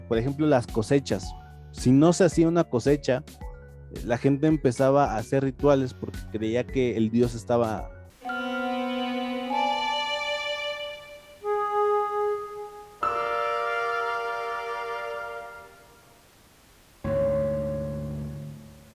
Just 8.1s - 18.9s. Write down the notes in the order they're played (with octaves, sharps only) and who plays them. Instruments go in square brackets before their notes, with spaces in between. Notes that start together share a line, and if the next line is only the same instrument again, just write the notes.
[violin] B3 C4 [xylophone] F#5 F6
[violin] D5 [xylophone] G#5 A5
[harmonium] G#4
[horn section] G4 A#4 F5 [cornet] D5 [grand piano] E6
[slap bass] D2 G#2 C3 [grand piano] C#5